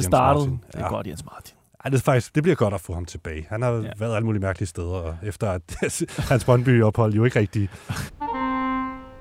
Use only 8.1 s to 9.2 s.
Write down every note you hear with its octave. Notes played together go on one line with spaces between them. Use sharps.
D4
A#4
C4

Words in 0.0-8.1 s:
startede. Det er Ja. godt, Jens Martin. Ej, det, er faktisk, det bliver godt at få ham tilbage. Han har ja. været alle mulige mærkelige steder, og efter at hans Brøndby-ophold jo ikke rigtig